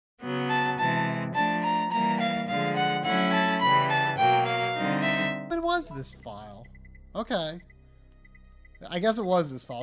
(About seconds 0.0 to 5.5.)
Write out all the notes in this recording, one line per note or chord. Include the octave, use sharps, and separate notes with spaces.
C#3 F#3 B3
A5
C3 E3 G#3 A5
F3 A3 D4 A5
A#5
E3 G3 A#3 A#5
F5
D3 F3 G#3 F5
F#5
F#3 A3 C#4 E4 F#5
A5
C#3 E3 G3 B5
A5
B2 F#3 A#3 G5
F5
D3 G3 C4 D#4
E5